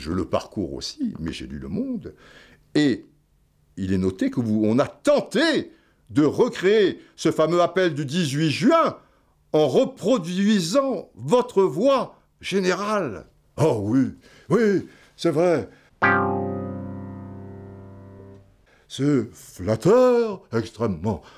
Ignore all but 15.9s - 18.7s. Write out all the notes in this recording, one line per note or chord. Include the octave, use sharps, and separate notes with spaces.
G2 C3 F3 C#4 G4 D#6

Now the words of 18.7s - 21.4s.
c'est flatteur, extrêmement